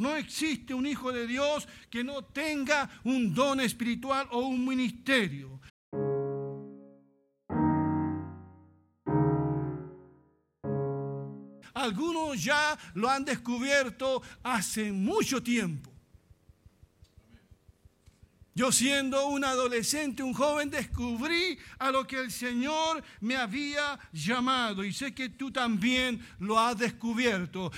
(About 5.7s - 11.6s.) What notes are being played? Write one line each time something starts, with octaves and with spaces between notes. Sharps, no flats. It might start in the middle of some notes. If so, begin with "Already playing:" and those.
C#3 G#3 C#4
F#2 D#3 A#3 D#4
D#2 C#3 F#3 D#4
C#3 G#3 C#4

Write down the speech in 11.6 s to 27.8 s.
Algunos ya lo han descubierto hace mucho tiempo. Yo siendo un adolescente, un joven, descubrí a lo que el Señor me había llamado y sé que tú también lo has descubierto.